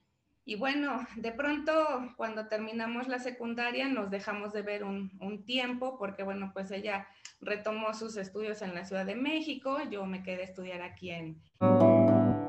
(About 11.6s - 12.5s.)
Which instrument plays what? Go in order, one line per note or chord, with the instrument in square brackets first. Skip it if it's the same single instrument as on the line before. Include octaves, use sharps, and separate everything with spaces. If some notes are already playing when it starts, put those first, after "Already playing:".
Already playing: [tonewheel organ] A2 G3 B3 D4 [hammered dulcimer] F#3
[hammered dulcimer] E3
D3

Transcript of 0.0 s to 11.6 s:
Y bueno, de pronto cuando terminamos la secundaria nos dejamos de ver un, tiempo porque bueno, pues ella retomó sus estudios en la Ciudad de México, yo me quedé a estudiar aquí en,